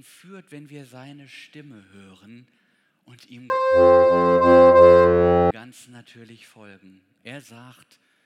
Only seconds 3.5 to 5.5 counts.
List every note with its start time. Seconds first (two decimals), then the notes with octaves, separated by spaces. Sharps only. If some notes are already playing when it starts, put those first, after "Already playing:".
Already playing: C5
3.73 F2
4.06 F2
4.40 F2 C5
4.73 F2 C5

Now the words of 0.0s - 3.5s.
führt, wenn wir seine Stimme hören und ihm